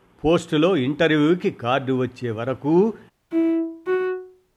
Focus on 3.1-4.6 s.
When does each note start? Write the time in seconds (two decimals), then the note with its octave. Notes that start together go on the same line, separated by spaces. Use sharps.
3.32 E4
3.87 F#4